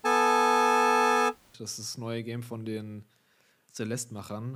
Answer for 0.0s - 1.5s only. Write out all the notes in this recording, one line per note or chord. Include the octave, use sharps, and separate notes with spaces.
B3 A4 G#5 A5